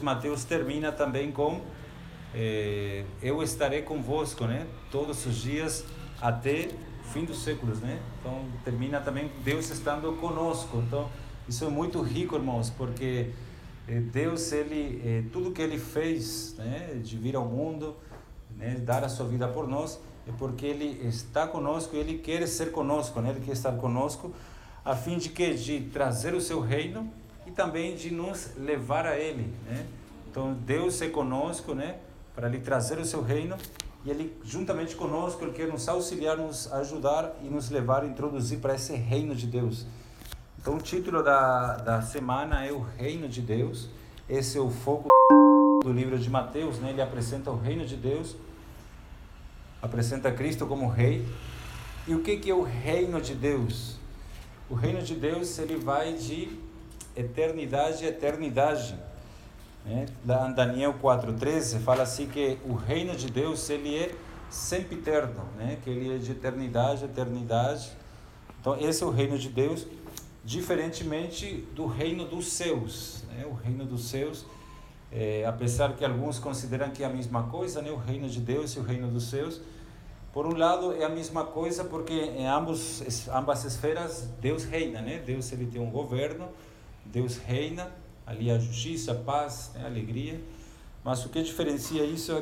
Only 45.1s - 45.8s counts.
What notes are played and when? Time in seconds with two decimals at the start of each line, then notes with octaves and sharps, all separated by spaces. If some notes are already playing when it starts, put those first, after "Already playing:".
Already playing: C5 A#5 C6
45.30 D4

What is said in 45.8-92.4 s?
do livro de Mateus, né? ele apresenta o reino de Deus, apresenta Cristo como Rei. E o que, que é o reino de Deus? O reino de Deus ele vai de eternidade a eternidade. Né? Daniel 4,13 fala assim que o reino de Deus ele é sempre eterno, né? que ele é de eternidade a eternidade. Então, esse é o reino de Deus diferentemente do reino dos céus. Né? O reino dos céus, é, apesar que alguns consideram que é a mesma coisa, né? o reino de Deus e o reino dos céus, por um lado é a mesma coisa porque em ambos, ambas esferas Deus reina, né? Deus ele tem um governo, Deus reina, ali a justiça, a paz, né? a alegria. Mas o que diferencia isso é a